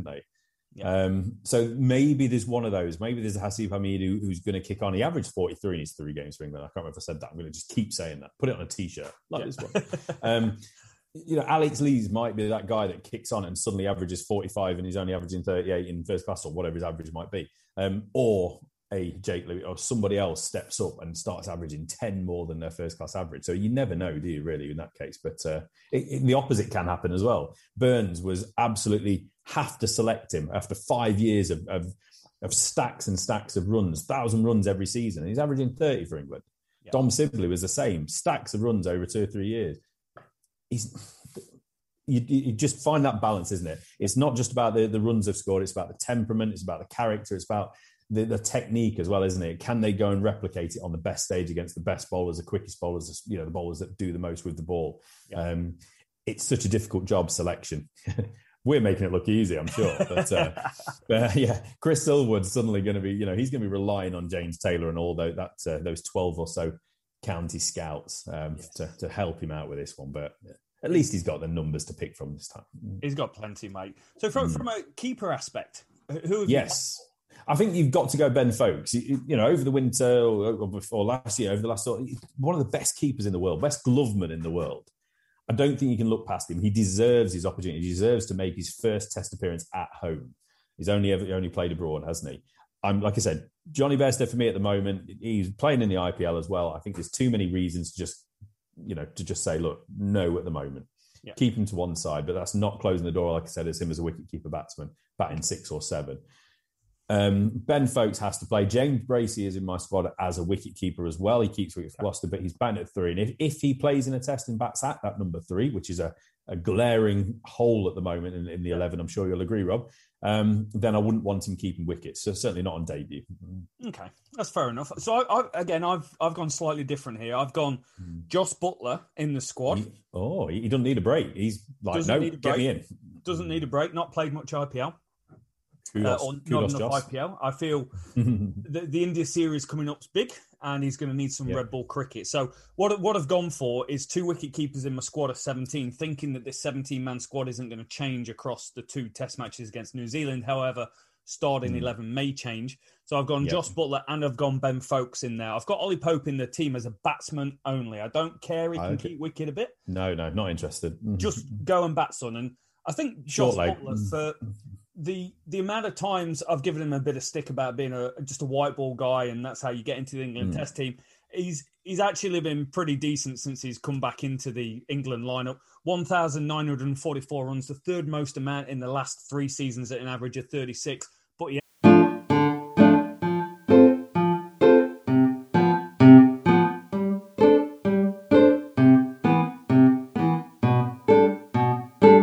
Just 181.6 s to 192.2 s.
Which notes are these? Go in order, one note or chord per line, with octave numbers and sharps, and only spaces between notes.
F3 A3 D4 F4
D3
F3 A3 D4 F4
F3
C4 F4 A4 C5
F3
C4 F4 A4 C5
C3
F3 B3
C3
F3 B3
G3
D4 A4 C5
G3
D4 A4 C5
C3
E3 B3
C3
E3 B3
B2
G3 D4 A4
B2
G3 D4 A4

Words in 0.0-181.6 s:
they? Um, so maybe there's one of those. Maybe there's a Haseeb Hameed who, who's going to kick on. He averaged 43 in his three games for England. I can't remember if I said that. I'm going to just keep saying that. Put it on a t-shirt like this one. um, you know, Alex Lees might be that guy that kicks on and suddenly averages 45 and he's only averaging 38 in first class or whatever his average might be. Um, or a Jake Lee or somebody else steps up and starts averaging 10 more than their first class average. So you never know, do you, really, in that case? But uh, it, it- the opposite can happen as well. Burns was absolutely have to select him after five years of, of, of stacks and stacks of runs, thousand runs every season. And he's averaging 30 for England. Dom Sibley was the same, stacks of runs over two or three years. He's you, you just find that balance, isn't it? It's not just about the, the runs they've scored, it's about the temperament, it's about the character, it's about the, the technique as well, isn't it? Can they go and replicate it on the best stage against the best bowlers, the quickest bowlers, you know, the bowlers that do the most with the ball? Yeah. Um, it's such a difficult job selection. We're making it look easy, I'm sure. But, uh, uh, yeah, Chris Silverwood's suddenly going to be, you know, he's going to be relying on James Taylor and all those, that, uh, those 12 or so county scouts um, yes. to, to help him out with this one. But at least he's got the numbers to pick from this time. He's got plenty, mate. So from, mm. from a keeper aspect, who yes. I think you've got to go Ben Foakes. You, you know, over the winter or, or, before last year, over the last one of the best keepers in the world, best gloveman in the world. I don't think you can look past him. He deserves his opportunity. He deserves to make his first Test appearance at home. He's only ever only played abroad, hasn't he? I'm like I said, Jonny Bairstow for me at the moment. He's playing in the IPL as well. I think there's too many reasons to just, you know, to just say, look, no at the moment. Yeah. Keep him to one side, but that's not closing the door, like I said, as him as a wicketkeeper batsman, batting six or seven. Um, ben Foakes has to play. James Bracey is in my squad as a wicket keeper as well. He keeps wickets for Gloucester, but he's banned at three. And if, if he plays in a test and bats at that number three, which is a, a glaring hole at the moment in, in the 11, I'm sure you'll agree, Rob, um, then I wouldn't want him keeping wickets. So certainly not on debut. Okay, that's fair enough. So I, I, again, I've I've gone slightly different here. I've gone mm. Buttler in the squad. He, oh, he doesn't need a break. He's like, doesn't no, get me in. Doesn't need a break. Not played much IPL. Kudos, uh, or kudos, not enough IPL. I feel the, the India series coming up's big, and he's going to need some yeah. red ball cricket. So what what I've gone for is two wicket keepers in my squad of seventeen, thinking that this seventeen man squad isn't going to change across the two Test matches against New Zealand. However, starting mm. eleven may change. So I've gone Jos Buttler and I've gone Ben Foakes in there. I've got Ollie Pope in the team as a batsman only. I don't care if he can keep wicket a bit. No, no, not interested. Just go and bat, son. And I think Jos Buttler for the the amount of times I've given him a bit of stick about being a just a white ball guy, and that's how you get into the England mm. Test team. He's he's actually been pretty decent since he's come back into the England lineup. One thousand nine hundred and forty four runs, the third most amount in the last three seasons at an average of thirty six. But he